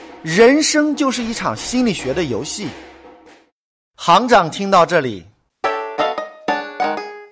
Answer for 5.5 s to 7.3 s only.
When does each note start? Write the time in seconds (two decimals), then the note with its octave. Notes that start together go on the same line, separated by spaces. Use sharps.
5.64 D4 G4 A4 C#5 E5
5.98 B3 F#4 A4 D#5 F5
6.18 D#5
6.48 D4 G#4 C#5 F#5 A5
6.80 D#3 G#3 F#5
6.97 G#4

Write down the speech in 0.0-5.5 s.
人生就是一场心理学的游戏。”行长听到这里，